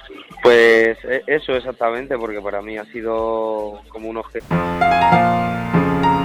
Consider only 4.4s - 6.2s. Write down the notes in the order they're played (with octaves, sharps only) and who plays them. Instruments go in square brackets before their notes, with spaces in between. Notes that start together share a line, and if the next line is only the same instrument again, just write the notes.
[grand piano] F2 F3
F5
G#5
A#5
A#2 F3 F5
F2 C#3 F3
A#5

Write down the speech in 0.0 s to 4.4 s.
Pues e, eso exactamente, porque para mí ha sido como un